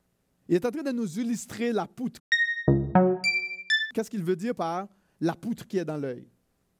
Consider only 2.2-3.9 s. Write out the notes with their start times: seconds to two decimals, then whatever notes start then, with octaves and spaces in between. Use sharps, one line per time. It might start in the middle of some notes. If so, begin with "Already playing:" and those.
2.32 A#6
2.68 C#2
2.95 F#3
3.24 D7
3.70 A6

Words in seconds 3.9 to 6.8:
Qu'est-ce qu'il veut dire par la poutre qui est dans l'œil?